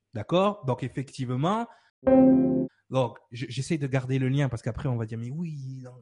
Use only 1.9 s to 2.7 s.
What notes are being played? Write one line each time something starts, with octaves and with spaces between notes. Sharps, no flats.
D2 C3 F3 C4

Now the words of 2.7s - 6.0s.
donc j'essaie de garder le lien parce qu'après on va dire mais oui,